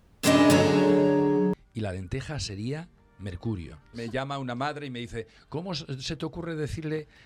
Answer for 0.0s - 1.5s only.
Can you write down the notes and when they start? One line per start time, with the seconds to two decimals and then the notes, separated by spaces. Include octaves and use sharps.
0.23 A#2 C#3 G#3 D4 E4 D#5
0.50 D3 F#3 G#4 C#5 A#5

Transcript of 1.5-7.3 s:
Y la lenteja sería Mercurio. Me llama una madre y me dice, ¿cómo se te ocurre decirle